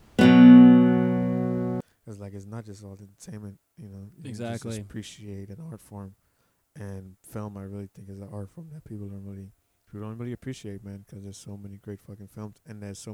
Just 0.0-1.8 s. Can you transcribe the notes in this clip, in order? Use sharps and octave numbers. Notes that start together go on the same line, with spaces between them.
B2 F#3 B3